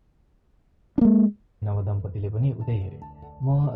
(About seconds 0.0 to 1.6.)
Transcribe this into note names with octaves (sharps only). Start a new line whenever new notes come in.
G#3 A#3 D4